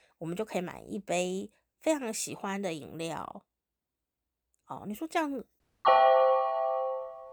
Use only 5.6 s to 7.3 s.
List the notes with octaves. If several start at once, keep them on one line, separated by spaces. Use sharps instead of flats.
C5 E5 G5 A5 C#6 D6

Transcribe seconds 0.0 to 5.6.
我们就可以买一杯非常喜欢的饮料。哦，你说这样